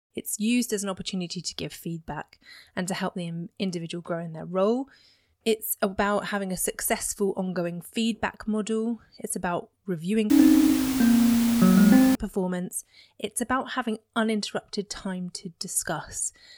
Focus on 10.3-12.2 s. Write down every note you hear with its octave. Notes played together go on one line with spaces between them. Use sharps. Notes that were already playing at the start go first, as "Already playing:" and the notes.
Already playing: C#4 D#4
C4
A#3
F#3
G#3
C4